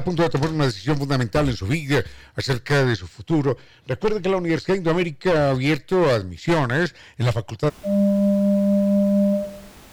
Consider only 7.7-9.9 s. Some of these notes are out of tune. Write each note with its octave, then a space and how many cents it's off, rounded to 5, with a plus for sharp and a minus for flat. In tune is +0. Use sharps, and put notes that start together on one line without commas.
G3 +35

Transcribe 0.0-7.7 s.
a punto de tomar una decisión fundamental en su vida acerca de su futuro, recuerde que la Universidad de Indoamérica ha abierto admisiones en la Facultad